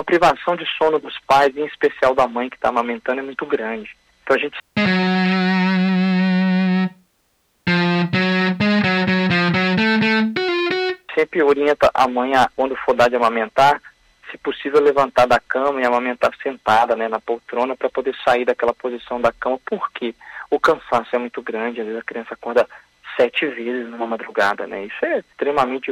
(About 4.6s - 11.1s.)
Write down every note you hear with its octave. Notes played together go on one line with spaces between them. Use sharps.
G#3
F#3
F3
F#3
G#3
F#3
F#3
F3
F#3
A3
A3
F#4
F4
F#4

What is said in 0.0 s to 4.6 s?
privação de sono dos pais, em especial da mãe que está amamentando, é muito grande. Então a gente